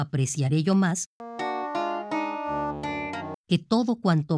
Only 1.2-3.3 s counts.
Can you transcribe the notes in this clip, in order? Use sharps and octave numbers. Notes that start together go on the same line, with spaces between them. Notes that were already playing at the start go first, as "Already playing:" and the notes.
Already playing: A#3
D4 F#4
G#3 F4
D4 D#4
D2
F#2 D4
A#3
D#3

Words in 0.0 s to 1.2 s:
apreciaré yo más